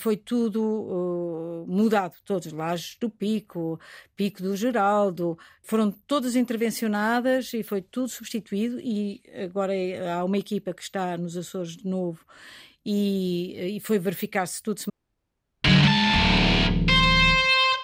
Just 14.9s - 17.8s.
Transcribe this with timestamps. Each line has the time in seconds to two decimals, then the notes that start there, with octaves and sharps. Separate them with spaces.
15.65 F#2 D3 F#3 G#3
15.83 E2 G#3 A5
16.13 D1 E3
16.89 C5